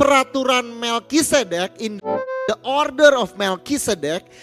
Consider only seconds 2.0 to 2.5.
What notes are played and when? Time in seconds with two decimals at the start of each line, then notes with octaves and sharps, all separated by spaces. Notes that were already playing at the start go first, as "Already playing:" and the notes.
2.04 A2 G3 C4 A4
2.15 C5
2.26 C5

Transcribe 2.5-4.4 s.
the order of Melkisedek